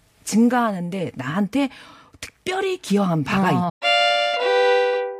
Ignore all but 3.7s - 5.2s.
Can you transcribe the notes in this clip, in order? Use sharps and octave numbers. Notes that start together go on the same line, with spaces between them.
D5 F5
G4 B4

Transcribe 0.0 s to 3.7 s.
증가하는데 나한테 특별히 기여한 바가 어허.